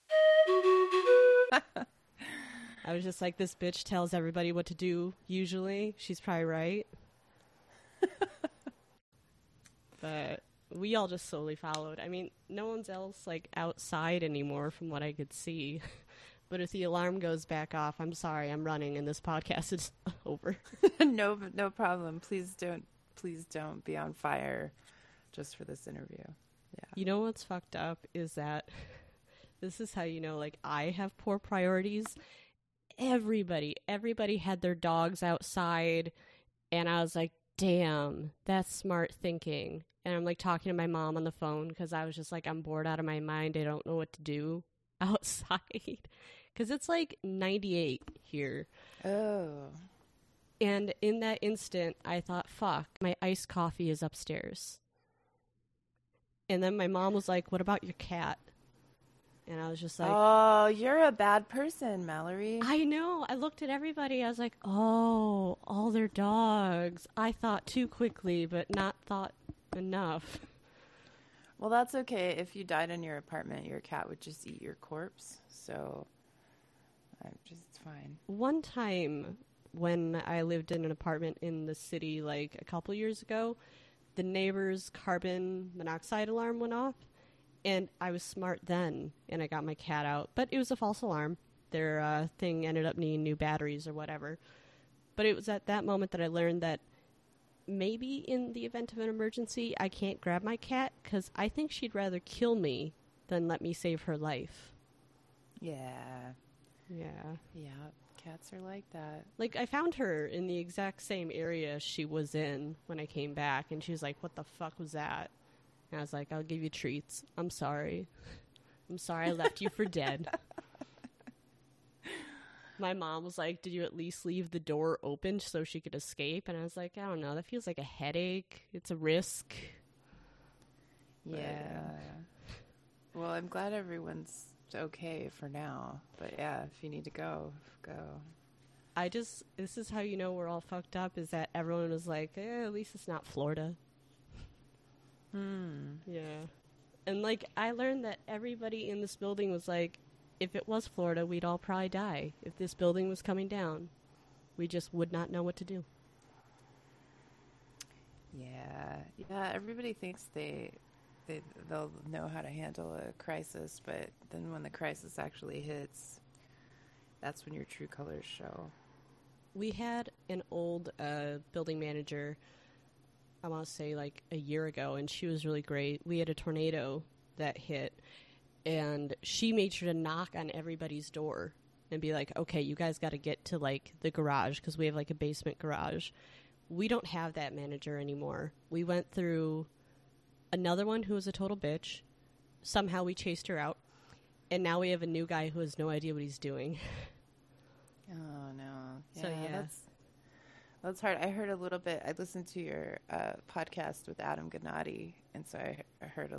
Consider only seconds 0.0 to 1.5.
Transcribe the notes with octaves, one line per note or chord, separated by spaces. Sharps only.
D#5
F#4
F#4
F#4
B4